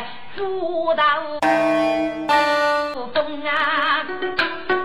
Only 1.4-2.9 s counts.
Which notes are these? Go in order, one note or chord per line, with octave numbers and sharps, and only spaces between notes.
D#3 A3
D4 A5 D6 A#6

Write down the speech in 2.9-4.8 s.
风啊！